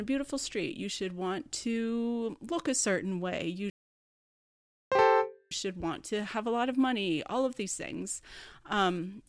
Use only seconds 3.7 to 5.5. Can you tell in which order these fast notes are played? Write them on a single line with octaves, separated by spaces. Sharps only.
C5 G4 A4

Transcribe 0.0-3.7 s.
beautiful street. You should want to look a certain way. You